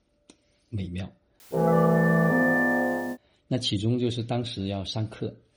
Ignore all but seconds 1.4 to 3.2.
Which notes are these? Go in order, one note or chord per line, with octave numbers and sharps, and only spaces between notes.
C2 C3 E3 A3
E5
D5
D5
G#2 F3 B3